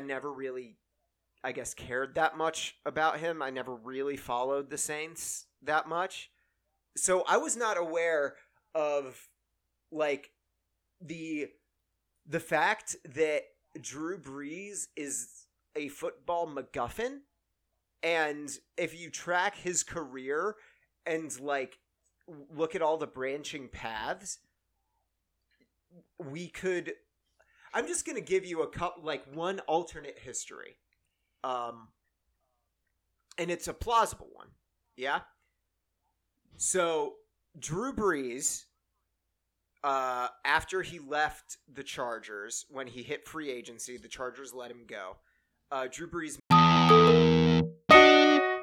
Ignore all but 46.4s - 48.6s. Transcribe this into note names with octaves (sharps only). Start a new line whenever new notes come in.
E2 A5 D#6
A4 D#6
A#4
D4 F#4 D#5 D#6 C#7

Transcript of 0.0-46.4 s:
never really I guess cared that much about him. I never really followed the Saints that much. So I was not aware of like the the fact that Drew Brees is a football MacGuffin. And if you track his career and like look at all the branching paths, we could I'm just gonna give you a couple like one alternate history. Um and it's a plausible one. Yeah. So Drew Brees, uh, after he left the Chargers, when he hit free agency, the Chargers let him go. Uh, Drew Brees